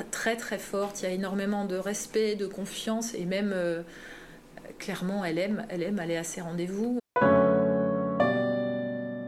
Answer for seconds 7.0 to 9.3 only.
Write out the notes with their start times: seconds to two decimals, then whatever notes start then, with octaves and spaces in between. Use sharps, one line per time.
7.16 B4
7.21 F#2 D3 F#3 A3 C#4 C#5
8.20 B2 G3 D5